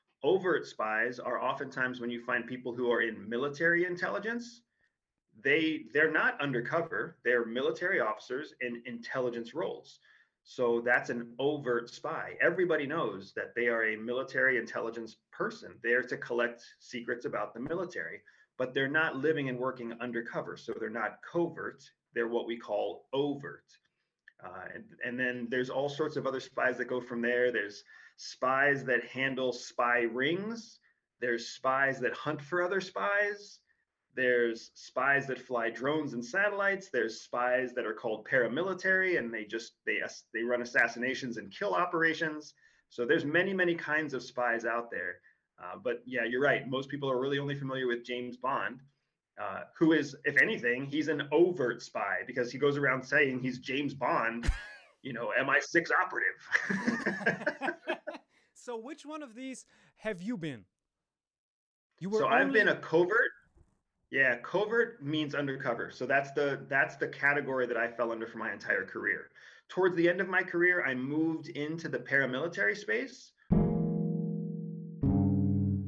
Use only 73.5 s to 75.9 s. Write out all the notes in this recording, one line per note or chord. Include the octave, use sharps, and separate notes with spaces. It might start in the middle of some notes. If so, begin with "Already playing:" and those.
E3 F#3 G#3 A#3
G2 C#3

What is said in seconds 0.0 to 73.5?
Overt spies are oftentimes when you find people who are in military intelligence. They they're not undercover. They're military officers in intelligence roles. So that's an overt spy. Everybody knows that they are a military intelligence person They are to collect secrets about the military, but they're not living and working undercover. So they're not covert, they're what we call overt. Uh, and, and then there's all sorts of other spies that go from there. There's spies that handle spy rings, there's spies that hunt for other spies. There's spies that fly drones and satellites. There's spies that are called paramilitary, and they just they they run assassinations and kill operations. So there's many many kinds of spies out there. Uh, but yeah, you're right. Most people are really only familiar with James Bond, uh, who is, if anything, he's an overt spy because he goes around saying he's James Bond, you know, MI6 operative. so which one of these have you been? You were. So only... I've been a covert yeah, covert means undercover. So that's the that's the category that I fell under for my entire career. Towards the end of my career, I moved into the paramilitary space,